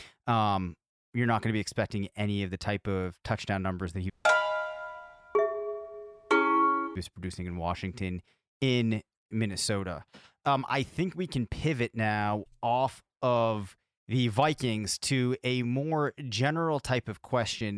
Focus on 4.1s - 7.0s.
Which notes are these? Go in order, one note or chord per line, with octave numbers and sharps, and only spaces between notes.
D#5 F5 G#5 B5
G#4 E5
C#4 E4 G#4